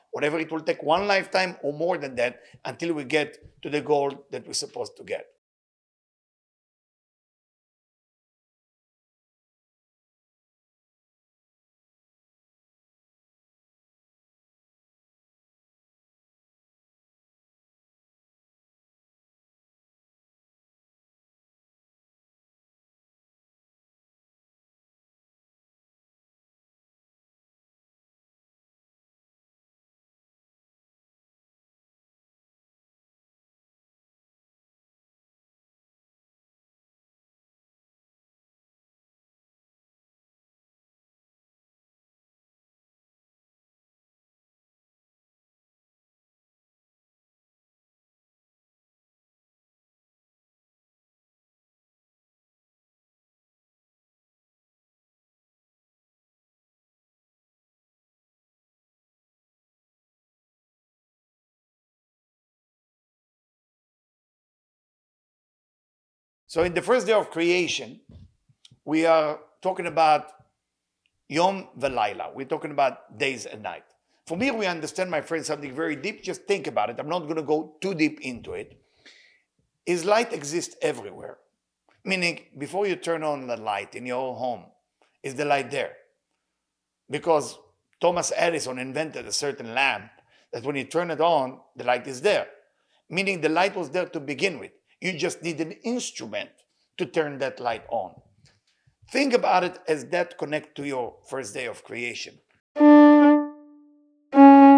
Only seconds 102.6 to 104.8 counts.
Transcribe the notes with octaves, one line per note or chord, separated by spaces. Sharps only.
D4
C#4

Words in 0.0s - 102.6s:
whatever it will take one lifetime or more than that until we get to the goal that we're supposed to get. So in the first day of creation, we are talking about Yom Velaila. We're talking about days and night. For me, we understand, my friend, something very deep. Just think about it. I'm not going to go too deep into it. Is light exists everywhere? Meaning, before you turn on the light in your home, is the light there? Because Thomas Edison invented a certain lamp that when you turn it on, the light is there. Meaning the light was there to begin with. You just need an instrument to turn that light on. Think about it as that connect to your first day of creation.